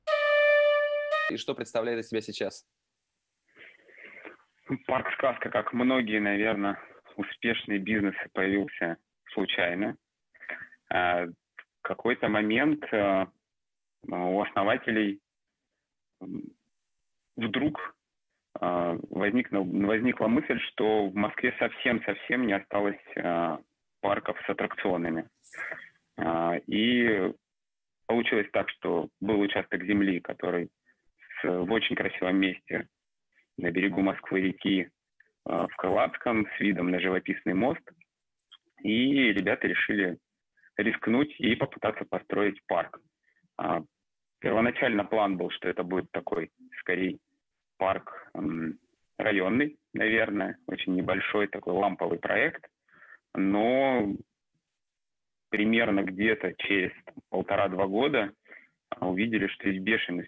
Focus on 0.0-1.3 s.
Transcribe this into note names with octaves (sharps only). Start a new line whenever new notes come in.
D#5
D5
D#5